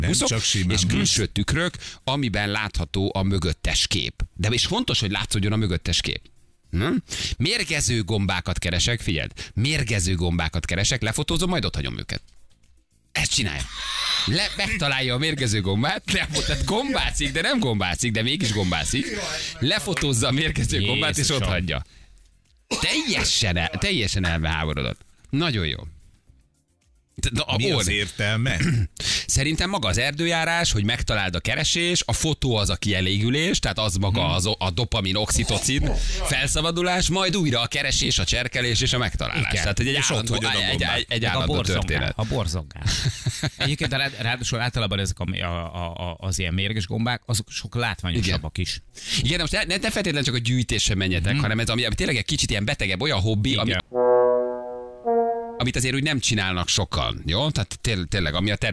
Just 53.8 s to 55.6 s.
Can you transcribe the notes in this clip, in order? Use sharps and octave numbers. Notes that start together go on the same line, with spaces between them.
B2
A#3